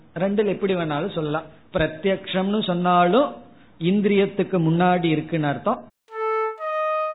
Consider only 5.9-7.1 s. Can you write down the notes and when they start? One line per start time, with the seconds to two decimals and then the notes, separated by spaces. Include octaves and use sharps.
6.11 A4
6.60 D#5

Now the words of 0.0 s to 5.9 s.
ரெண்டுல எப்படி வேணாலும் சொல்லலாம். பிரத்யக்ஷம்னு சொன்னாலும் இந்திரியத்துக்கு முன்னாடி இருக்குன்னு அர்த்தம்.